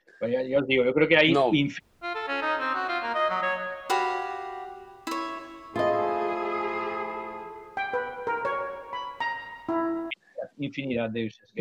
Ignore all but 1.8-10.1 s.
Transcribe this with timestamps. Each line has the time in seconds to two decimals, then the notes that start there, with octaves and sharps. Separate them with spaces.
2.03 F4
2.15 A4
2.28 C#4
2.42 D#4
2.60 C4
2.75 F#4
2.89 F4
3.03 A#3
3.15 D#5
3.30 F#3
3.43 C#5
3.90 F#4 G4 F5 B5
5.07 E4 C#5
5.76 F3 A3 E4 F4 G#4 D#5
7.77 G5
7.93 B4
8.27 A#4
8.45 C#5
8.93 B5
9.20 A#5
9.69 E4